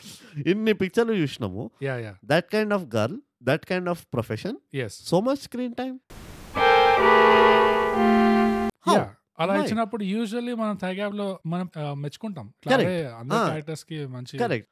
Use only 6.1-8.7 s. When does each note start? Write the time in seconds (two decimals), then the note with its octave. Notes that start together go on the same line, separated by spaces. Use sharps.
6.56 A4 A#4 C5 G5 G#5 D6
7.01 A3 G4 G#4 A#4 B4
7.93 A3 F4 G4